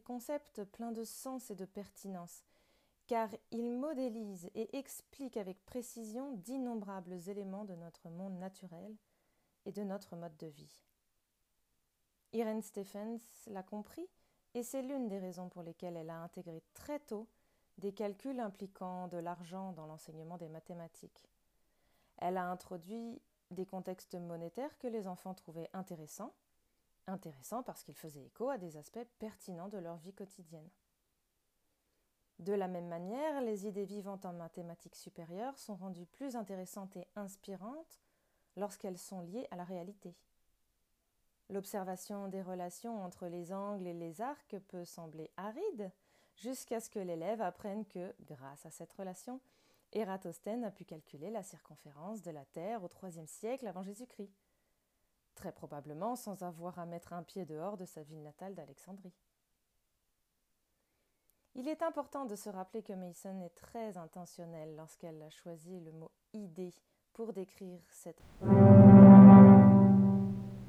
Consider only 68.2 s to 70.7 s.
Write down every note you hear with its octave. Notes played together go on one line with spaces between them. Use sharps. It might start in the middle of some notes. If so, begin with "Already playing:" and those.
G#2 B2 G3